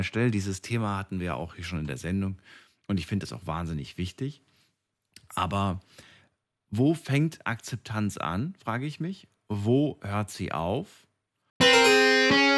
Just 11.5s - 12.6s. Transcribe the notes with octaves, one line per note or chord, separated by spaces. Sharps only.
C4 B4
A#4
G#4
C#4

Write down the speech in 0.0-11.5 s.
stelle, dieses Thema hatten wir ja auch hier schon in der Sendung und ich finde das auch wahnsinnig wichtig. Aber wo fängt Akzeptanz an, frage ich mich. Wo hört sie auf?